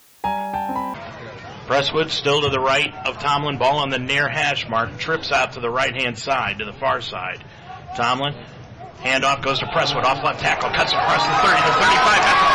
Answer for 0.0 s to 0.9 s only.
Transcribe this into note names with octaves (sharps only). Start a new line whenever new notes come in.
G3 G#5 A#5
G5 A5
C4
B5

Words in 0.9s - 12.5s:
Presswood still to the right of Tomlin, ball on the near hash mark, trips out to the right hand side, to the far side. Tomlin, handoff goes to Presswood, off left tackle, cuts across the 30 to 35, got the